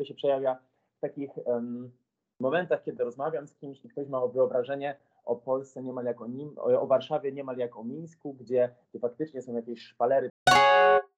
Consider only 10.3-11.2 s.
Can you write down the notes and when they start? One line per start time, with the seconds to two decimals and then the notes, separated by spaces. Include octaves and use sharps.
10.47 F#5
10.51 C#5
10.55 G#4